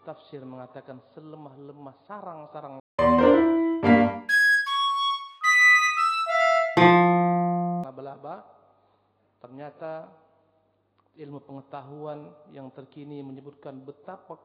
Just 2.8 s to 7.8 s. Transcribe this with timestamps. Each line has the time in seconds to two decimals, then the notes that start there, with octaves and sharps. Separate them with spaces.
2.98 E2 D5 C6
3.18 D4 A#4 C5
3.33 E4
3.83 G2 A#3 F5 B6
4.29 G#6
4.66 C#6
5.44 D#6 B6
5.97 E6
6.28 E5 F5
6.77 F3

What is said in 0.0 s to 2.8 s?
tafsir mengatakan selemah-lemah sarang-sarang